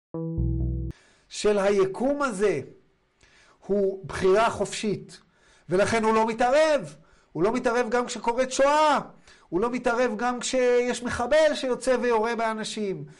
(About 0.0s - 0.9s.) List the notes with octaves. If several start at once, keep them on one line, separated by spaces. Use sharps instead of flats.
E3
B1
B1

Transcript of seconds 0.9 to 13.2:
של היקום הזה הוא בחירה חופשית. ולכן הוא לא מתערב. הוא לא מתערב גם כשקורית שואה. הוא לא מתערב גם כשיש מחבל שיוצא ויורה באנשים.